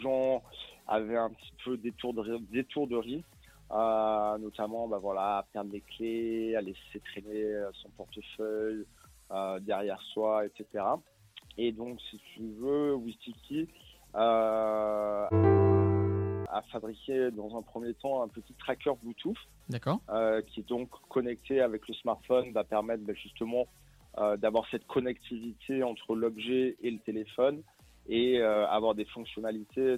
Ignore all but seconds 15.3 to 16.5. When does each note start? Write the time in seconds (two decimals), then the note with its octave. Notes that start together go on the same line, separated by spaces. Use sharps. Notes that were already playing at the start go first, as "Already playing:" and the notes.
Already playing: G2 E4 A4
15.44 G4
15.57 E4
15.71 G4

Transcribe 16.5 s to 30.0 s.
a fabriqué dans un premier temps un petit tracker Bluetooth D'accord euh, qui est donc connecté avec le smartphone va permettre ben, justement euh, d'avoir cette connectivité entre l'objet et le téléphone et euh, avoir des fonctionnalités.